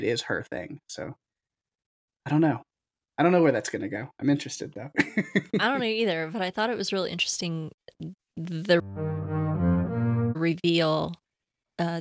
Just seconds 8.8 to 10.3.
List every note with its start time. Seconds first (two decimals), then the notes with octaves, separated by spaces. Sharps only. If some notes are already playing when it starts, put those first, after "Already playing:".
Already playing: G2
8.96 D#3
9.27 D#3
9.58 F2 F3
9.89 G2 A#2 A#3